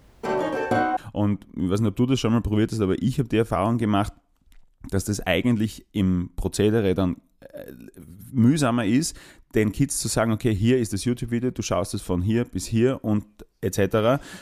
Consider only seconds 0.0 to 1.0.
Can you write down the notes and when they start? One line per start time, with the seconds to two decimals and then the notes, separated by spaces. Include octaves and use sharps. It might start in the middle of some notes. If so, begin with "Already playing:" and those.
0.23 D3 F#3 A3 E4 G4 A4
0.38 F3 C#4 D#4 C#5
0.52 C4 F#4 G4 A4
0.71 B3 C4 D#4 F#4 F#5 G#5